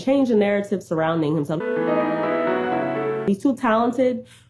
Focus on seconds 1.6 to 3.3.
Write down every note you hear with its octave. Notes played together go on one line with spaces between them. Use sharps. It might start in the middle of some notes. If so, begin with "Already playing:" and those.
Already playing: A3 B3 B4
E3
D#4 D#5
G#2
B3 E4 E5
F#3 F#4 F#5
F#5
C#3 E4 E5
A3 A4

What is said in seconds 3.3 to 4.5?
He's too talented